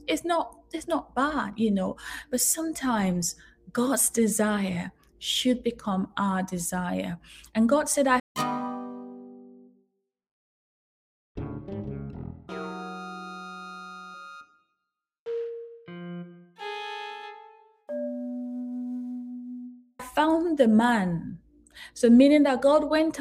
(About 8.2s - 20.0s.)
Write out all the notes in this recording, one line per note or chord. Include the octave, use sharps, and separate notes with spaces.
G3 B3 D#5 C6
D2 A2 C#3
G#2 G3
C#2 C#3
E1
F#3 E4 G4 A#4 D#6 F6
A#4
F3
G#4 A4
B3 D5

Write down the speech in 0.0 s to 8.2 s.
it's not it's not bad, you know, but sometimes God's desire should become our desire. And God said, I